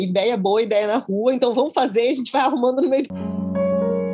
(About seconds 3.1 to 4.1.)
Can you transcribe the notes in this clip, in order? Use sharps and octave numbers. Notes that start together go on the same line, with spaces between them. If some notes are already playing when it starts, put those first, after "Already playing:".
Already playing: F#2
G#3
F#2
F#2 C#5
G#3
A#4
G#3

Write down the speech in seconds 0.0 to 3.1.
Ideia boa, ideia na rua, então vamos fazer, a gente vai arrumando no meio do